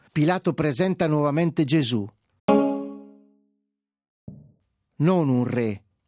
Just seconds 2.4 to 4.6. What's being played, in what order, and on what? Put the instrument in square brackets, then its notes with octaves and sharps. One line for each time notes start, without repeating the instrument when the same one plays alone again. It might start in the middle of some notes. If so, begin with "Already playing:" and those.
[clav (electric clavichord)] G#3 C#4